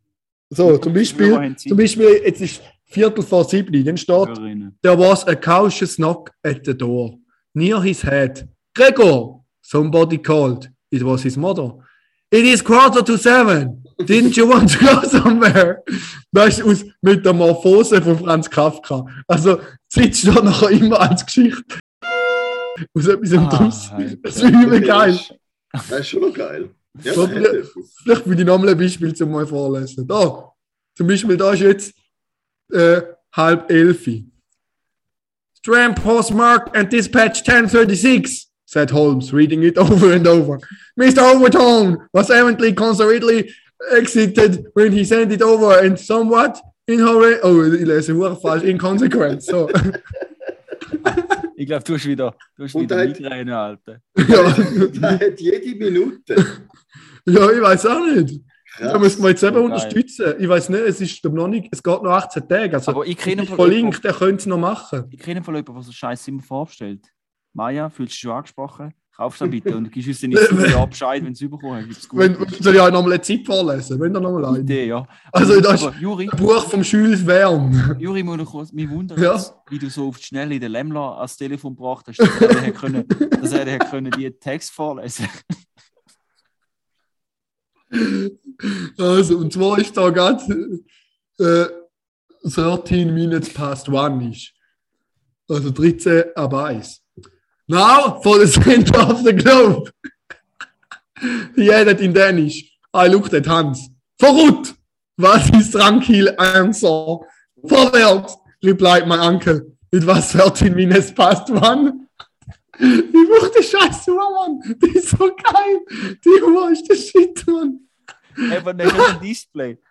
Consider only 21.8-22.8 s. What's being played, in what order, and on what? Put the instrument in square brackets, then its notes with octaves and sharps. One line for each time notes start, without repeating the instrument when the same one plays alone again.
[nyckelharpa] B4 F5